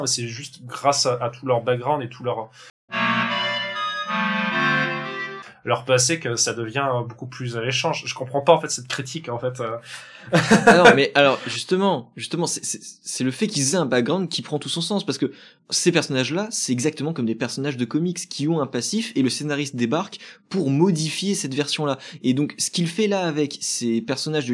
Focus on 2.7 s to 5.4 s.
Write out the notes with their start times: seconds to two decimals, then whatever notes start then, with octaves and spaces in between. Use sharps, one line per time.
2.91 B2 F#3 A3 A#3 C#5
3.29 D5 F5 B5
3.75 D#6 G#6
4.07 F3 G3 A3
4.51 D3 A3 C4 F4 C5
5.03 G4